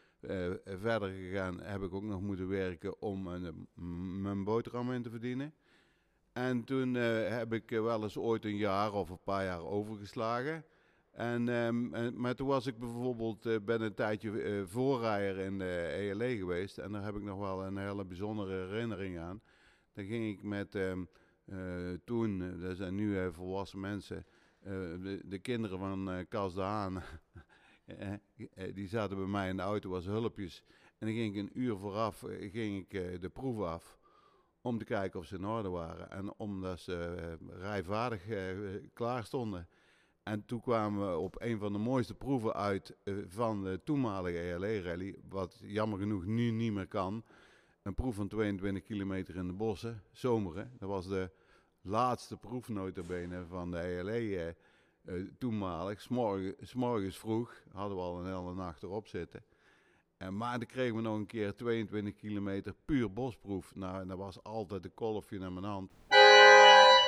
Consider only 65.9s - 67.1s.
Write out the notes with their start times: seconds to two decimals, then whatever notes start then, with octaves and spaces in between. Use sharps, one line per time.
66.12 G#3 C5 D5 G5 G#5 B5 F#6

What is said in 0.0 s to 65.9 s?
uh, verder gegaan heb ik ook nog moeten werken om uh, mijn boterham in te verdienen. En toen heb ik wel eens ooit een jaar of een paar jaar overgeslagen. En, um, maar toen was ik bijvoorbeeld ben een tijdje voorrijder in de ELE geweest. En daar heb ik nog wel een hele bijzondere herinnering aan. Dan ging ik met um, toen, dat zijn nu volwassen mensen, de, de, kinderen van Cas de. Eh, eh, die zaten bij mij in de auto als hulpjes. En dan ging ik een uur vooraf eh, ging ik, de proef af om te kijken of ze in orde waren. En omdat ze rijvaardig klaar stonden. En toen kwamen we op een van de mooiste proeven uit van de toenmalige ELE-rally. Wat jammer genoeg nu niet meer kan. Een proef van 22 kilometer in de bossen, zomeren. Dat was de laatste proef van de ELE eh, toenmalig. S'morgen- S'morgens vroeg hadden we al een hele nacht erop zitten. En, maar dan kregen we nog een keer 22 kilometer puur bosproef. Nou, en dat was altijd de kolfje naar mijn hand.